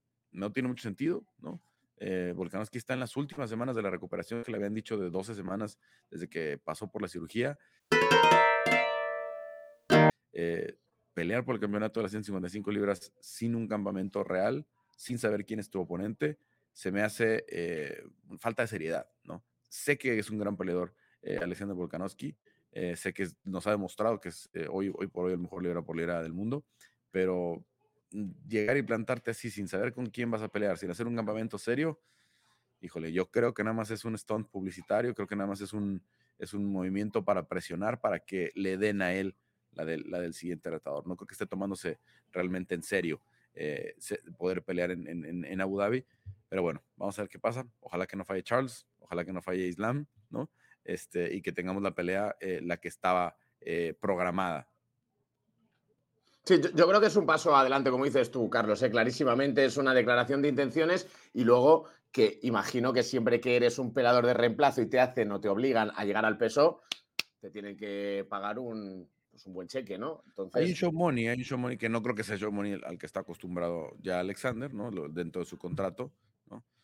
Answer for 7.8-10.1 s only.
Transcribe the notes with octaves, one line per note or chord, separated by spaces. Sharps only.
A4 B4
C#5
A#4 C5
D#5
D5 E5
F5
D5 E5
D#3 G3 A#3 D#4